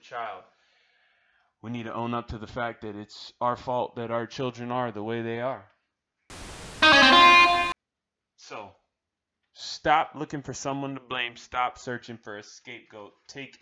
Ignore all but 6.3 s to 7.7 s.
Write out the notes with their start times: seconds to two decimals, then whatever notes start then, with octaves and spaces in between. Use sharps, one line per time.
6.83 D#4
6.93 C#4
7.03 C4
7.12 F4